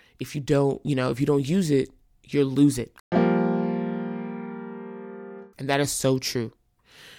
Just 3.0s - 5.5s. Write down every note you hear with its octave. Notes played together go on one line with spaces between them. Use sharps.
F3 G3 A#3